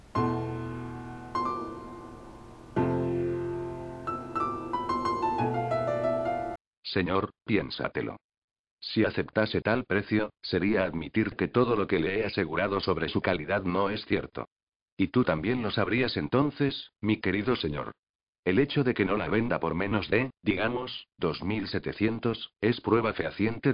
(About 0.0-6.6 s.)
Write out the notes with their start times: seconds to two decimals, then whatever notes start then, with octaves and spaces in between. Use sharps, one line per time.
0.15 E2 B2 A3 C6
1.35 C6
1.45 D6
2.76 F2 C3 F3 A3
4.07 E6
4.35 E6
4.40 D6
4.73 B5
4.89 C6
5.05 C6
5.22 A5
5.38 B2 A3 G#5
5.54 F5
5.71 E5
5.87 D5
6.03 E5
6.25 F5